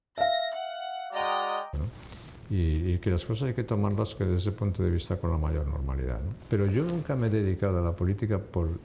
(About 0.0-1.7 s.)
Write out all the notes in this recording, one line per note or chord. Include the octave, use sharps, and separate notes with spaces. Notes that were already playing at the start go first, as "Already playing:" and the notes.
E5 F5 A#6
F#5
G#3 F#4 D5 D#5 G5 A#5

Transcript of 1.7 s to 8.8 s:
¿no? Y, que las cosas hay que tomarlas desde ese punto de vista con la mayor normalidad. Pero yo nunca me he dedicado a la política por